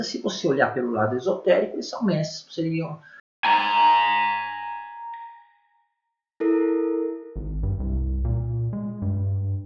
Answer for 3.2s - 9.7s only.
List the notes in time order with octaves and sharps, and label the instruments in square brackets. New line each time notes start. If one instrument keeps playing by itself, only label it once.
[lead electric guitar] G#5 A#5
[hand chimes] E4 A4 A#4
[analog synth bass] G#1
G2
C2
A#2
G#3
G2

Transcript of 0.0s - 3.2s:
Se você olhar pelo lado esotérico, eles são mestres, seriam,